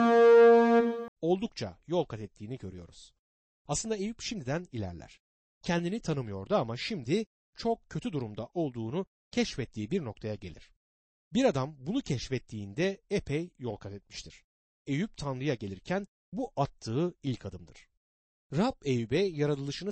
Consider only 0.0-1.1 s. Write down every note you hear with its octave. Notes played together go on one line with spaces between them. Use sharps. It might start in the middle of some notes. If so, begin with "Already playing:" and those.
Already playing: A#3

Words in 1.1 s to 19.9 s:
oldukça yol kat ettiğini görüyoruz. Aslında Eyüp şimdiden ilerler. Kendini tanımıyordu ama şimdi çok kötü durumda olduğunu keşfettiği bir noktaya gelir. Bir adam bunu keşfettiğinde epey yol kat etmiştir. Eyüp Tanrı'ya gelirken bu attığı ilk adımdır. Rab Eyüp'e yaratılışını